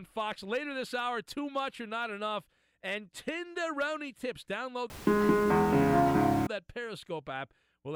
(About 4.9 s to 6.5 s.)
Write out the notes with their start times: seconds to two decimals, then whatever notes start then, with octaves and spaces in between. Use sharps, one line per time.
5.07 G#3
5.29 G#3
5.50 E2
5.72 C#3
5.93 F4
6.15 G#2